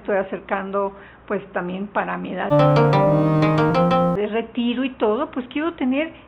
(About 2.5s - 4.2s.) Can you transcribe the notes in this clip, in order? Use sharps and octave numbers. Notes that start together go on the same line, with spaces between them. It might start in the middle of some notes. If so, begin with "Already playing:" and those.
Already playing: D3 D4
C4
A#3
G3
D#3
G#3
A#3
F3 C4
C4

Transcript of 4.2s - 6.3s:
de retiro y todo, pues quiero tener